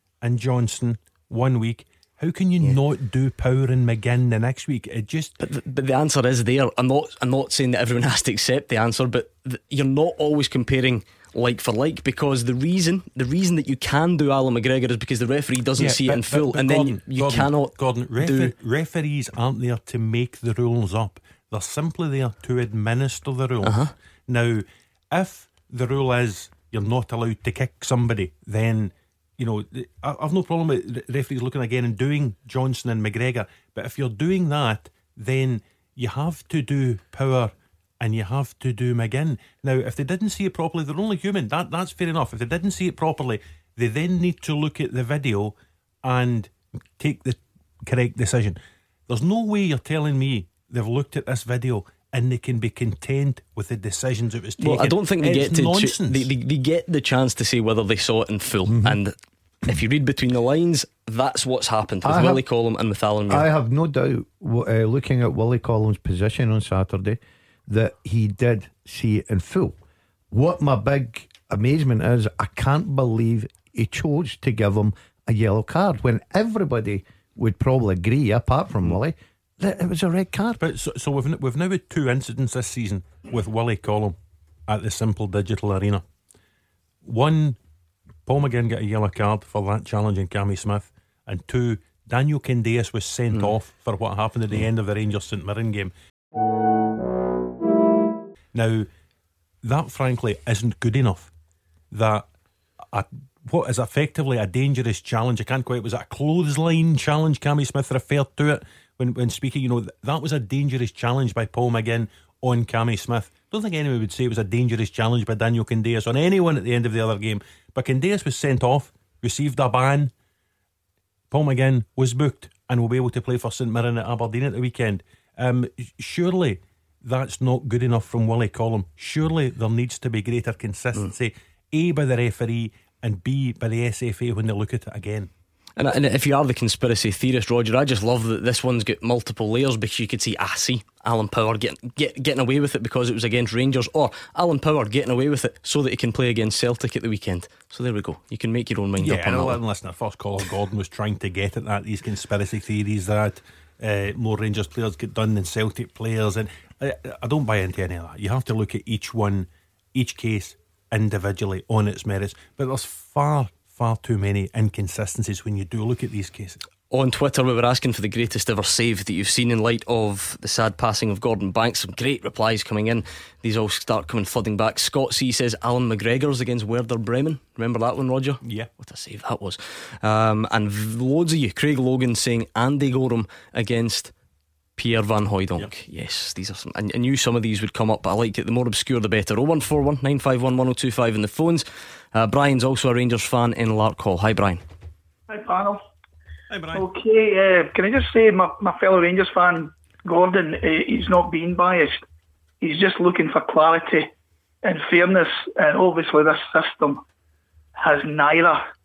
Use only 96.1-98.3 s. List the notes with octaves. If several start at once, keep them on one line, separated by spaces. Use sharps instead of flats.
A2 D#3 F#5
B1
F3 G3 A3 A#3 E4